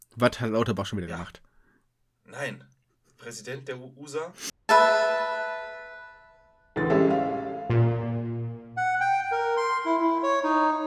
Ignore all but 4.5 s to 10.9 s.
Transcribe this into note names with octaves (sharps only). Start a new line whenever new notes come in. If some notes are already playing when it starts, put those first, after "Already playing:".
B4 E5 A5
A1 D2 B4 A6
G3 G#3 C#4 G4 A4 E5
F5
A#2
F#5
G5
A#4
C6
E4
E4
C#5
D#4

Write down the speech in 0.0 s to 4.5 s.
Was hat Lauterbach schon wieder Ja. gemacht? Nein, Präsident der USA,